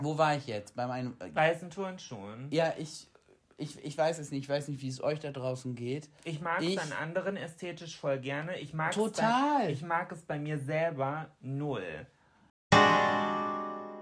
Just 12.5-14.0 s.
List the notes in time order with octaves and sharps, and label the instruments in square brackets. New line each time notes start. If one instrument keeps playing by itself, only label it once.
[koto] G3 G#3 C4 D4 F#4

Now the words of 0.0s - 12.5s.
Wo war ich jetzt? Bei meinem. Äh, Weißen Turnschuhen. ja, ich, ich, ich weiß es nicht. Ich weiß nicht, wie es euch da draußen geht. Ich mag es an anderen ästhetisch voll gerne. Ich mag Total. bei, ich mag es bei mir selber null.